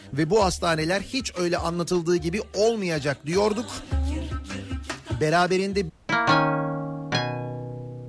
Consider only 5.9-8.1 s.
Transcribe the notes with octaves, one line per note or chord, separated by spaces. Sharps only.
A#3 E4
D#3 C#4 G#5
B2 G#5